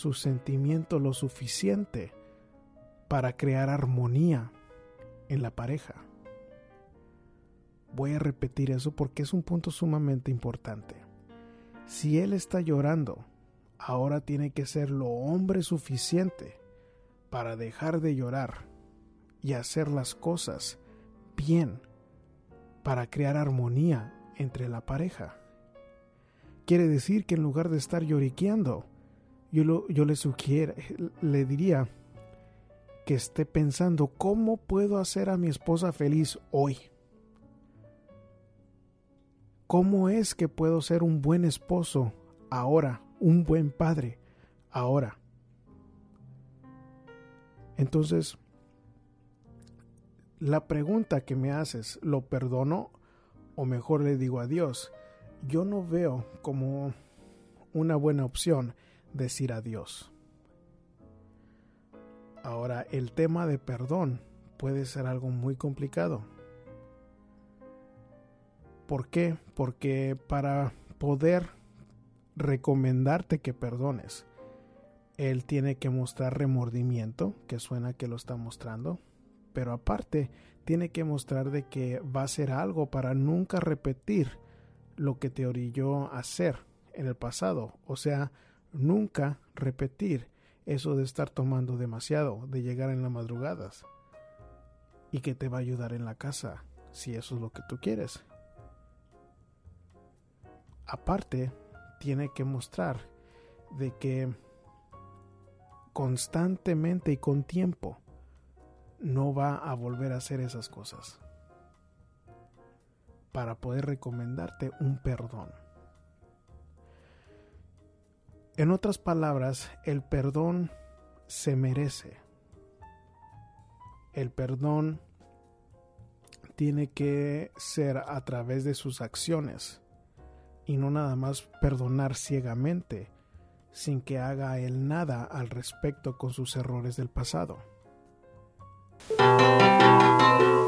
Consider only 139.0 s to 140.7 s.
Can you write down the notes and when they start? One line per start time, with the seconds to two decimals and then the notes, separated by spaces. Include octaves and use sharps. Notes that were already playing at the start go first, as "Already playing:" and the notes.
139.10 A4
139.19 B2 G4 B4
139.39 C4
139.60 G3
139.79 B2 E4 G4
140.00 B2
140.19 C4
140.31 B4
140.39 B2 F#4 A4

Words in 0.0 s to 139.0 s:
sus sentimientos lo suficiente para crear armonía en la pareja. Voy a repetir eso porque es un punto sumamente importante. Si él está llorando, ahora tiene que ser lo hombre suficiente para dejar de llorar y hacer las cosas bien para crear armonía entre la pareja. Quiere decir que en lugar de estar lloriqueando, yo, yo le sugiero, le diría que esté pensando cómo puedo hacer a mi esposa feliz hoy. ¿Cómo es que puedo ser un buen esposo ahora, un buen padre ahora? Entonces, la pregunta que me haces, ¿lo perdono o mejor le digo adiós? Yo no veo como una buena opción decir adiós. Ahora, el tema de perdón puede ser algo muy complicado. ¿Por qué? Porque para poder recomendarte que perdones, él tiene que mostrar remordimiento, que suena que lo está mostrando, pero aparte tiene que mostrar de que va a hacer algo para nunca repetir lo que te orilló a hacer en el pasado, o sea, nunca repetir eso de estar tomando demasiado, de llegar en las madrugadas, y que te va a ayudar en la casa, si eso es lo que tú quieres. Aparte, tiene que mostrar de que constantemente y con tiempo, no va a volver a hacer esas cosas. para poder recomendarte un perdón. En otras palabras, el perdón se merece. El perdón tiene que ser a través de sus acciones y no nada más perdonar ciegamente sin que haga él nada al respecto con sus errores del pasado.